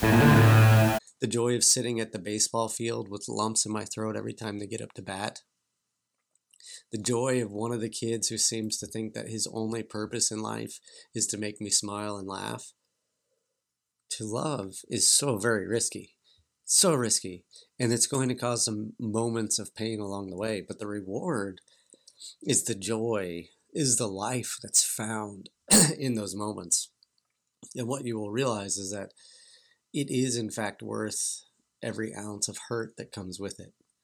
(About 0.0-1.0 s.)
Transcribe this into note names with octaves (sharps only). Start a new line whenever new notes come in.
A2
A#2
D3
A2